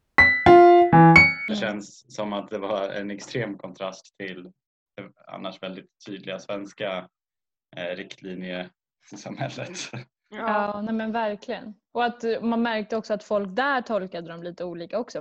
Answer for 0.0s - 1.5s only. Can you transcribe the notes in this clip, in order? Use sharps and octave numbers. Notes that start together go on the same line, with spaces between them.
B6
F4
E3
C#7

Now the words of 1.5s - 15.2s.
Det känns som att det var en extrem kontrast till annars väldigt tydliga svenska eh, riktlinjesamhället. Ja, nej men verkligen. Och att eh, man märkte också att folk där tolkade dem lite olika också.